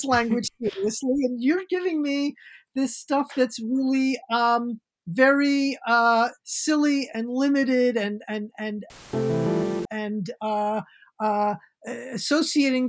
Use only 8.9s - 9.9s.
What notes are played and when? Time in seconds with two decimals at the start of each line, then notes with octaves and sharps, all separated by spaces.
9.13 C3 A3
9.30 E3
9.45 F3 G3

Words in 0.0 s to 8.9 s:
language seriously and you're giving me this stuff that's really um, very uh, silly and limited and and and